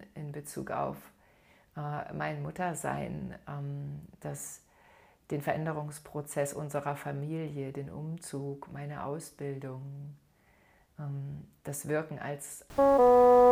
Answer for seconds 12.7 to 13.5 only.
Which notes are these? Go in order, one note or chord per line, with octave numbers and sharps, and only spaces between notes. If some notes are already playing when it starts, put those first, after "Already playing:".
C#4
B3